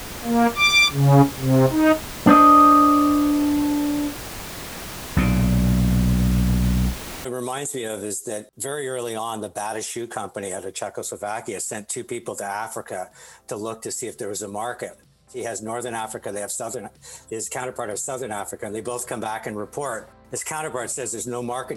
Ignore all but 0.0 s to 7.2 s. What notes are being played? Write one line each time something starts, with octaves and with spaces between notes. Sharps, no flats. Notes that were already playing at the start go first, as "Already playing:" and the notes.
A#3
D6
C#3
C3
D#4
D4 C5 D#5
B1 A#2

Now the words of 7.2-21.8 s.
it reminds me of is that very early on, the Bata Shoe Company out of Czechoslovakia sent two people to Africa to look to see if there was a market. He has Northern Africa, they have Southern, his counterpart has Southern Africa, and they both come back and report. His counterpart says there's no market